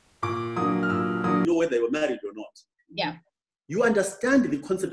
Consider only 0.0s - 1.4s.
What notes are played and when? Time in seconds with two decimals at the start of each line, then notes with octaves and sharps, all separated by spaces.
0.22 A#2 D6
0.56 F#3 A#3 D4 D#6
0.83 F6
0.90 A#2 E6
1.24 F#3 A#3 D4 D#6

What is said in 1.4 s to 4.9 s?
know whether you were married or not. Yeah. You understand the concept